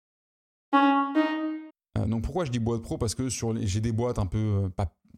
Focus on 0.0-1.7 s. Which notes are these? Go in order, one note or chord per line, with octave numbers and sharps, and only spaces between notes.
C#4
D#4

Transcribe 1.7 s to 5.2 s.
donc pourquoi je dis boîte pro? Parce que j'ai des boîtes un peu, euh, pas,